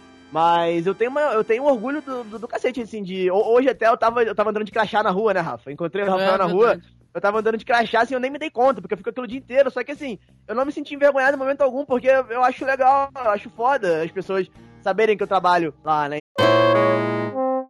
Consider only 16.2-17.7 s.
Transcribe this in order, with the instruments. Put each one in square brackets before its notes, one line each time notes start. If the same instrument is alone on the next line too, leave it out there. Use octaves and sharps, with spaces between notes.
[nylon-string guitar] A#2 B3 E4 [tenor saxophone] C5 [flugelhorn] C#5
[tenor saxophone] G#3
[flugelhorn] C4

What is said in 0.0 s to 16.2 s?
Mas eu tenho, uma, eu tenho um orgulho do, do, do, cacete, assim, de. Hoje até eu tava, eu tava andando de crachá na rua, né, Rafa? Encontrei o Rafael é, na rua. Eu tava andando de crachá, assim, eu nem me dei conta, porque eu fico aquilo o dia inteiro. Só que assim, eu não me senti envergonhado em momento algum, porque eu acho legal, eu acho foda as pessoas saberem que eu trabalho lá, né?